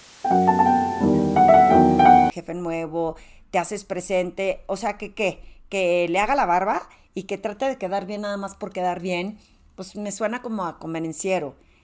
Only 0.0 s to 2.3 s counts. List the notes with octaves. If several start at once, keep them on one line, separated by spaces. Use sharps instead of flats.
G5
F#2 F#3 F#5
A5
A5
G5
E2 D#3 G3
F#5
E5
F#5
E2 D#3 F#3 G5
G5
F#5